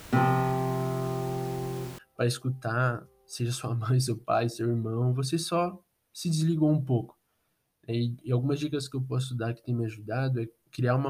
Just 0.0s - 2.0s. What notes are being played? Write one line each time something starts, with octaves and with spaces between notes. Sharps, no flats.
C3 F3